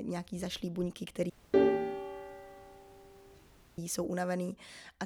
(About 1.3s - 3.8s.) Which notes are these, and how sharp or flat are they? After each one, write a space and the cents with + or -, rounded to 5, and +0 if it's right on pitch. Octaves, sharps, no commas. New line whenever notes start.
C#4 +40 G4 +0